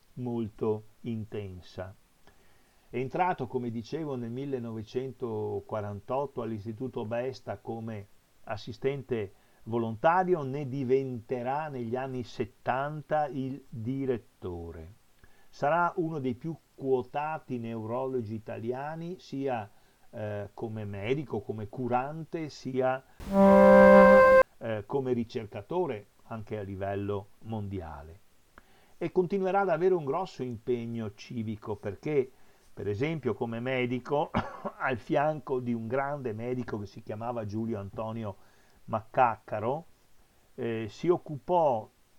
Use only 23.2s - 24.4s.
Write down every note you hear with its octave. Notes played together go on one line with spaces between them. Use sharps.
G3
C5